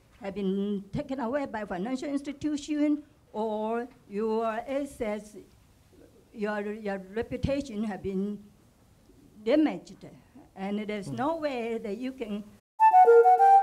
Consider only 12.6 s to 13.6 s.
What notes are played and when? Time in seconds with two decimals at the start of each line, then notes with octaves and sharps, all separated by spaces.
12.80 A5
12.92 F#5
13.06 A#4
13.24 F#5
13.39 G5